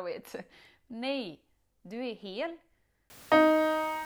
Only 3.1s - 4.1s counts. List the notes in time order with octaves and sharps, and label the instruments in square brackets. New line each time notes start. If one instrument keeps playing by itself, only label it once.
[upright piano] D#4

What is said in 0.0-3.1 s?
of it. Nej, du är hel.